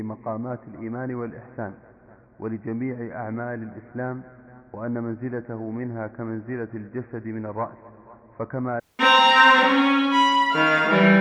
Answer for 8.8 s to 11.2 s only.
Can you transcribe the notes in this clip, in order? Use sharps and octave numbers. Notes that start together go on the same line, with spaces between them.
C4 A#5
C#4
B5
D#3 F5
E3 G3